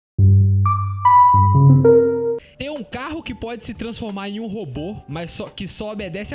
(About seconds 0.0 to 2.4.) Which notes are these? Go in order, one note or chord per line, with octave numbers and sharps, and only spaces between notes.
G2
D6
B5
G2
C#3
C4
A#4